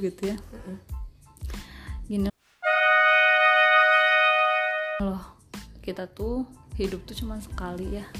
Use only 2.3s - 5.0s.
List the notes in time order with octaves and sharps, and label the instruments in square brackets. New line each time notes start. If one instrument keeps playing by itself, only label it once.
[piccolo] D#5 [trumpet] F#5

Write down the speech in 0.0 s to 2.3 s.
gitu ya. Gini